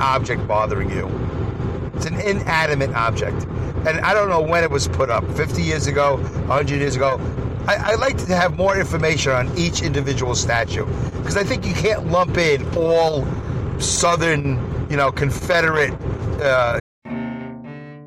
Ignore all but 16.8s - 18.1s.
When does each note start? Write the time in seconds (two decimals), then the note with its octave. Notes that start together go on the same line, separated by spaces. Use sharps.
17.04 D#2 C3
17.64 D3